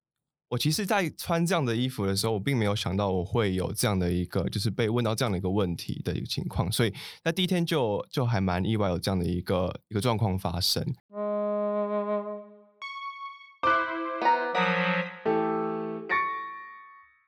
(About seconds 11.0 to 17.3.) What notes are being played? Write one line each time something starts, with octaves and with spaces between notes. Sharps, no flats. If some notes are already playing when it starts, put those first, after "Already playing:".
G#3
C#6
E4 C5 D6 F#6
B3 A#5
F3 F#3 A#4 F#5 D#6 B6
E3 A3 G4 A4
C#6 A6 A#6 C#7 D7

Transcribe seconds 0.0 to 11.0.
我其实，在穿这样的衣服的时候，我并没有想到我会有这样的一个，就是被问到这样的一个问题的一个情况，所以在第一天就就还蛮意外有这样的一个一个状况发生。